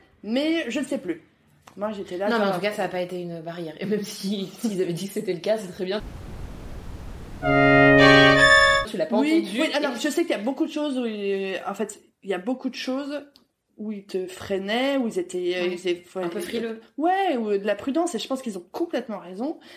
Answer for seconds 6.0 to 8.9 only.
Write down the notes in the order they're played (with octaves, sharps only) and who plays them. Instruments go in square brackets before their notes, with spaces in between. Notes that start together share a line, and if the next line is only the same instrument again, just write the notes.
[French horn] C#3 [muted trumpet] D#5 [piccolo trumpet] F5
[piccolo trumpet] G4 [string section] D5 C#6
[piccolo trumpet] C#5 [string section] A6